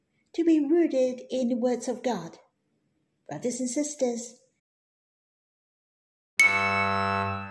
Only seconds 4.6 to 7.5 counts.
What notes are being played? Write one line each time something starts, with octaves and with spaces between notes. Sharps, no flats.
G2 E6 C#7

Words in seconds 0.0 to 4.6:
to be rooted in the words of God. Brothers and sisters,